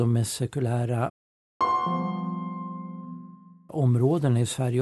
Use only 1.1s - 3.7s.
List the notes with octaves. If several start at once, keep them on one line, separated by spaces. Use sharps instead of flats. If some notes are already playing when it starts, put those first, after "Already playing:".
F4 F#5 C6
F3 G3 B3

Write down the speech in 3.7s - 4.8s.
områdena i Sverige